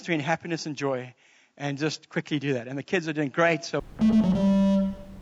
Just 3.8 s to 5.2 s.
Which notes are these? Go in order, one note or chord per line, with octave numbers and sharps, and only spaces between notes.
A3
A3
F#3
G3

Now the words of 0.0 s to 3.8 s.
between happiness and joy and just quickly do that. And the kids are doing great, so